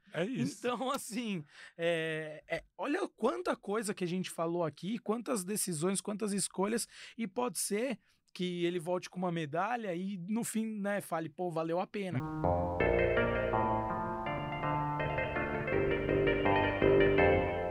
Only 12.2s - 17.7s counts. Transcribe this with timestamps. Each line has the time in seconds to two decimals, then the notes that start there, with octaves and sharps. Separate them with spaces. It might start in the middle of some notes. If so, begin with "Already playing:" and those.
Already playing: D#3
12.44 F2
12.80 A#1 A4 C5
12.98 C5 D#5
13.17 A#3 A#4 D5
13.35 C5 D#5
13.53 A2
13.90 F3
14.26 D3 D5 F5
14.52 F5
14.63 D3 C5 D#5
15.00 D2 C5 D#5
15.10 F5
15.18 C5 D#5
15.36 A3 D4 F4
15.55 F4 A4
15.67 C5
15.72 G1 G4 A#4
15.91 A#4 D5
16.09 G1 C5 D#5
16.27 A#4 D5
16.45 G2 C5 D#5
16.56 D#5
16.64 A#4 D5
16.82 G1 C5 D#5
17.00 A#4 D5
17.18 F2 A4 C5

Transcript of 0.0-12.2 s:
É isso. Então, assim, é, é, olha quanta coisa que a gente falou aqui, quantas decisões, quantas escolhas, e pode ser que ele volte com uma medalha e no fim, né, fale, pô, valeu a pena.